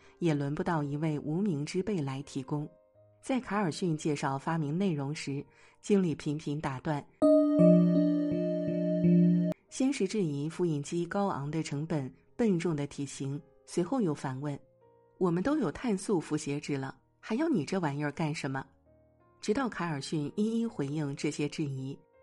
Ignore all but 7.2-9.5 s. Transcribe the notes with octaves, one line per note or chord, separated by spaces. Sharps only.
D4 D#5
F3 D5
D4
F3
F3
F3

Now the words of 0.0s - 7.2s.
也轮不到一位无名之辈来提供。在卡尔逊介绍发明内容时，经理频频打断，